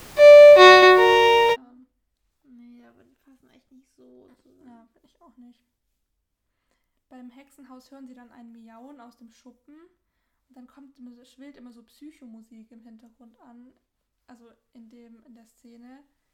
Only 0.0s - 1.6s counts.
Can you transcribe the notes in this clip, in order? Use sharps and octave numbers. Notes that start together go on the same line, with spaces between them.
D5
F#4
A#4